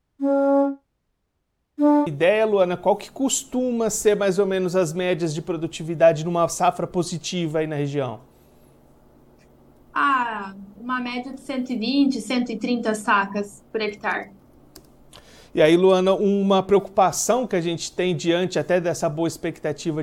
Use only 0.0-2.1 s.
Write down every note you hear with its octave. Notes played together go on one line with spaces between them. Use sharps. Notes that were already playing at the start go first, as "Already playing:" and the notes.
C#4
D4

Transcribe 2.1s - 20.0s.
ideia, Luana, qual que costuma ser mais ou menos as médias de produtividade numa safra positiva aí na região? Ah, uma média de 120, 130 sacas por hectare. E aí, Luana, uma preocupação que a gente tem diante até dessa boa expectativa